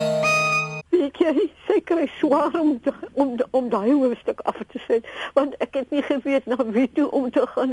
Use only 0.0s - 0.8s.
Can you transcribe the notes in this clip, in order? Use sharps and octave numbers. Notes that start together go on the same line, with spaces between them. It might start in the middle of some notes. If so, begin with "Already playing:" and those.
Already playing: D#3 A3 D#4
D#6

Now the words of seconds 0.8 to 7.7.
Weet jy, sy kry swaar om te, om om daai hoofstuk af te sit, want ek het nie geweet na wie toe om te gaan.